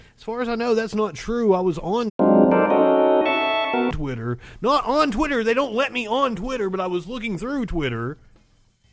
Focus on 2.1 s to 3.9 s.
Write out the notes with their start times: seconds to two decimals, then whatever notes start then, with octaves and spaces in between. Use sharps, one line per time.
2.19 F#3 G#3 C4 D4 D#4 F4
2.51 D#4 A4 A#4 C5 D5
2.70 C#4 D#4 F#4 A4 D#5
3.26 E5 A5 C#6
3.73 B3 F#4 A#4